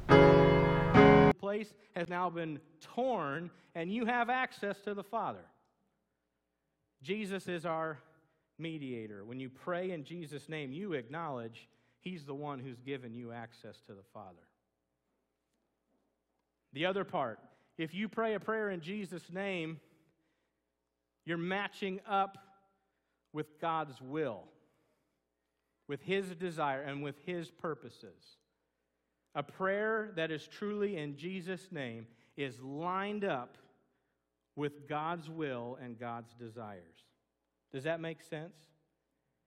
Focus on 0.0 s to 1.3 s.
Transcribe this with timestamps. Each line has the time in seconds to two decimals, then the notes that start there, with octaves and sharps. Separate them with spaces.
0.09 F#2 C#3 E3 C#4 G#4
0.94 E2 C#3 G#3 C#4 G#4